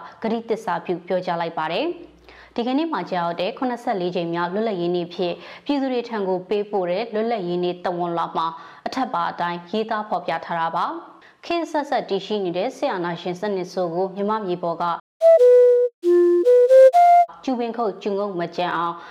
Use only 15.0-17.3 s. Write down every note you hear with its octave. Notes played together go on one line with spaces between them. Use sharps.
E5
B4
F4
B4
C5
F5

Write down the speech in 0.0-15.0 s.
ဂရိတစ္ဆာပြုပြောကြားလိုက်ပါတယ်။ ဒီကနေ့မှာကြာတဲ့84ကြိမ်မြောက်လွတ်လပ်ရေးနေ့ဖြစ် ပြည်သူတွေထံကိုပေးပို့တဲ့လွတ်လပ်ရေးနေ့တဝန်လာမှာအထက်ပါအတိုင်းရေးသားဖော်ပြထားတာပါ။ခင်းဆက်ဆက်တည်ရှိနေတဲ့ဆီယနာရှင်စနစ်ဆိုကိုမြမမြေပေါ်က